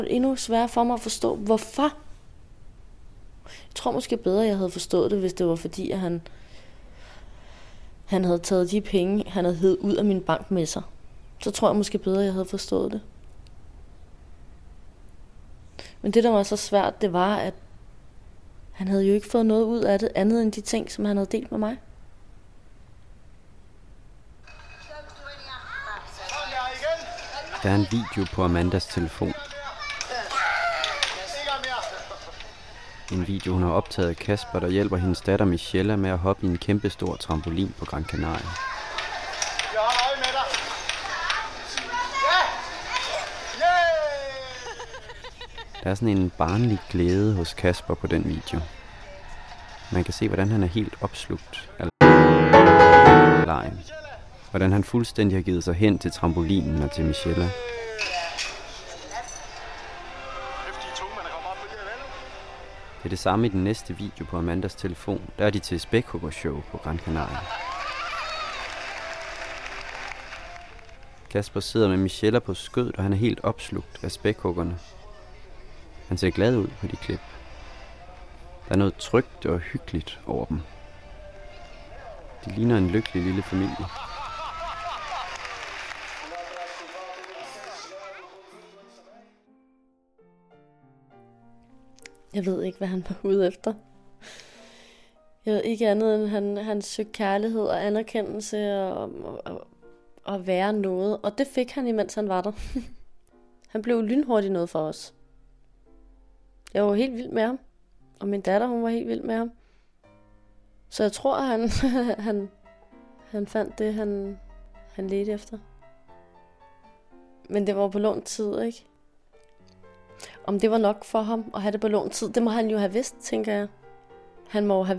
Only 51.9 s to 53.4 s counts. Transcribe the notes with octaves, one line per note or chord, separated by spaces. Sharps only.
E2 D#3 F#3 G#4 B4
F#2 E3 A4 C#5
G#4 B4
G#4 B4
G#4 B4
E2 D#3 F#3 F#4 A4